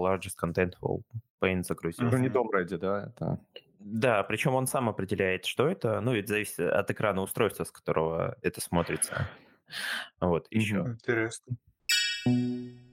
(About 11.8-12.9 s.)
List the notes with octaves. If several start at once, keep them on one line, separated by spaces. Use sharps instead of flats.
F#6 G#6 A#6 D7 E7
B2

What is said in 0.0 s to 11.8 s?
largest contentful pane загрузился. Ну, не дом ради, да? Это... Да, причем он сам определяет, что это. Ну, это зависит от экрана устройства, с которого это смотрится. Вот, еще. Интересно.